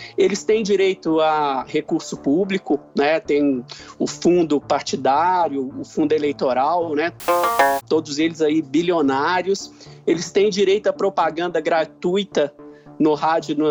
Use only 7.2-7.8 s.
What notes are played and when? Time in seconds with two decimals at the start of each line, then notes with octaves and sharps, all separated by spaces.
7.28 F3
7.43 A#3
7.59 C#3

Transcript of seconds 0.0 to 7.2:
Eles têm direito a recurso público, né? Tem o fundo partidário, o fundo eleitoral, né?